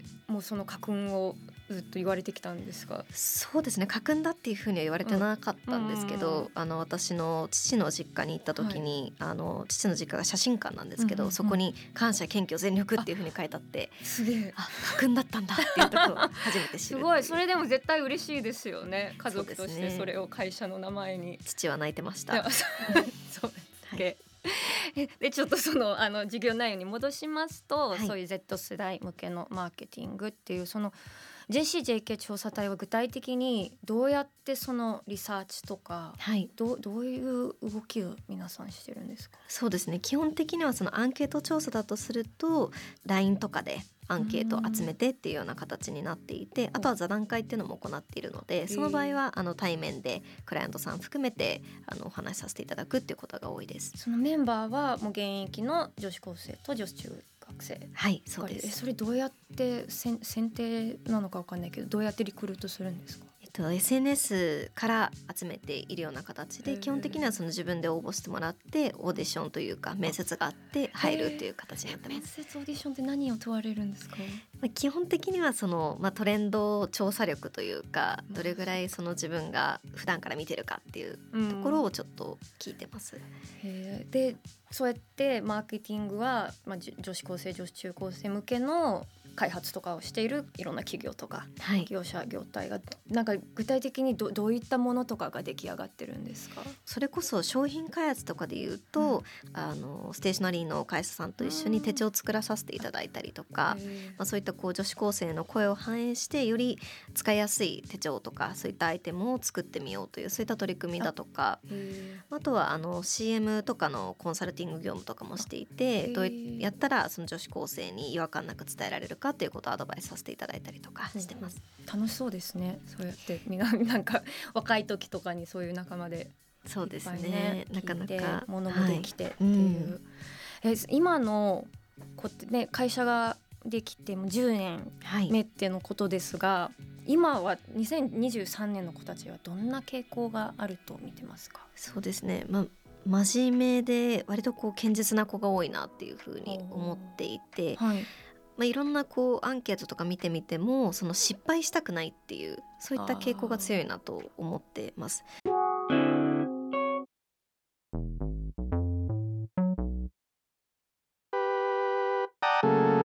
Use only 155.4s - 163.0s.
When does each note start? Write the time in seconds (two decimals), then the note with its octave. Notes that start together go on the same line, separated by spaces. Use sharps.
155.46 F#4 G#4
155.90 D3 C4 E4
156.73 C#5
157.93 E1
158.21 G#1
158.58 B1
158.72 F2
159.09 A2
159.57 F#3
159.78 B1
161.33 G4 B4
162.43 D5 F#5 G5 A5 A#5 D#6
162.63 C#3 F#3 A3 A#3 G#4 A4